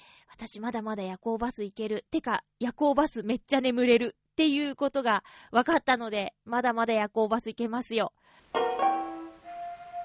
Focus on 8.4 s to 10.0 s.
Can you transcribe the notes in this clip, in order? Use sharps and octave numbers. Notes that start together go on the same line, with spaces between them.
F4 A#4 B4 F#5
E4 C#5 G5
F5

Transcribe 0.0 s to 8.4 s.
私まだまだ夜行バス行ける。てか、夜行バスめっちゃ眠れる。っていうことが分かったので、まだまだ夜行バス行けますよ。